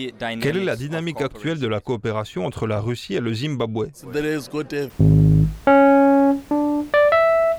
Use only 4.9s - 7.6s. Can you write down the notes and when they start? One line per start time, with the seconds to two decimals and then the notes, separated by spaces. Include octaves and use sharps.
4.99 G#1
5.67 C#4
6.51 D4
6.94 D5
7.12 E5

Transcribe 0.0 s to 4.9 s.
Quelle est la dynamique actuelle de la coopération entre la Russie et le Zimbabwe?